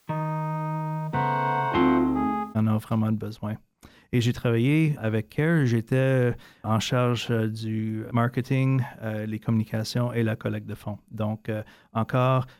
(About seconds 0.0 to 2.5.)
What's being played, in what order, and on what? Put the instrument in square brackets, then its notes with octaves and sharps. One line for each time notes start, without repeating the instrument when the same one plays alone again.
[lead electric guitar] D#3 [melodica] D#4
[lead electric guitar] C#3 [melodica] A3 C5 F#5 [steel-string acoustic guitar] B3 [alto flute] A#5
[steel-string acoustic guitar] D2 C4 A5 [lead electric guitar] D#4 C6 [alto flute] F4
[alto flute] A3 [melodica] G#4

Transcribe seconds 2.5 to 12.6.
en ont vraiment besoin. Et j'ai travaillé avec CARE. J'étais en charge euh, du marketing, euh, les communications et la collecte de fonds. Donc, euh, encore,